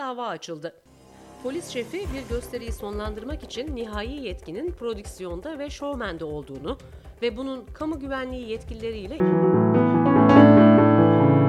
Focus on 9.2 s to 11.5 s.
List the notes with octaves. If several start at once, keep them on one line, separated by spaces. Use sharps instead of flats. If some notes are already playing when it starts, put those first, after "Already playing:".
Already playing: E3 F#3
E3
F#3
A2
E3 B3
E3
C#4
A2
C#4
A2 D4
A2
A2
E3
C#3